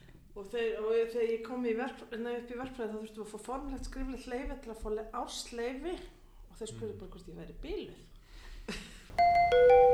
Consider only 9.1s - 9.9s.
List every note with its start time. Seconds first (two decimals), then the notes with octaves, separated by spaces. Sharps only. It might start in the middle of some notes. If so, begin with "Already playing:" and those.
9.19 F5
9.35 F5
9.52 B4
9.70 G5